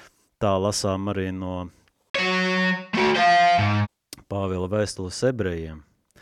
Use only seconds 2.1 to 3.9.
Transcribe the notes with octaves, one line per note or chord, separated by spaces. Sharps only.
F#3 C#5
A3 F#4
C5 F5
G#2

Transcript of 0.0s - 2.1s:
Tā lasām arī no